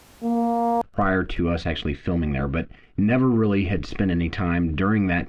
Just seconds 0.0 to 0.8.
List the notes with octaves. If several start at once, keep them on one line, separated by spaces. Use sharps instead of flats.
A#3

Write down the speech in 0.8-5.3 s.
prior to us actually filming there, but never really had spent any time during that